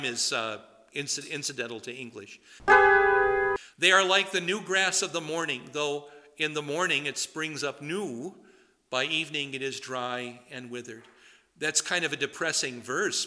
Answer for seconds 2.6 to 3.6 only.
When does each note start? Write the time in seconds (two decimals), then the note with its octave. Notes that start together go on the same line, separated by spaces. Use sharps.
2.68 G4 G#4 B4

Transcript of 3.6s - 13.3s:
They are like the new grass of the morning, though in the morning it springs up new, by evening it is dry and withered. That's kind of a depressing verse,